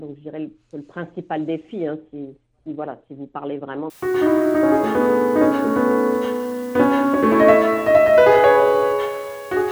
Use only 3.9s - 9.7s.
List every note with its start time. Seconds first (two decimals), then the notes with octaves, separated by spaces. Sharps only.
4.02 F#4
4.14 F#4
4.21 D#4
4.26 E4
4.37 F#4
4.54 D#4
4.63 C#4
4.72 G#4
4.83 A3
4.95 B3
5.35 D#4
5.41 C#4
5.64 A3
5.76 B3
6.75 B3
6.80 C#4
7.14 C#4
7.23 A3
7.31 E4
7.40 D#5
7.48 E5
7.86 D#5
7.95 E5
8.06 D#5
8.18 B4
8.26 G#4
8.35 B4
8.44 C#5
9.51 F#4
9.56 G#4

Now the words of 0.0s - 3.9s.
Donc je dirais que le principal défi, hein, si, si, voilà, si vous parlez vraiment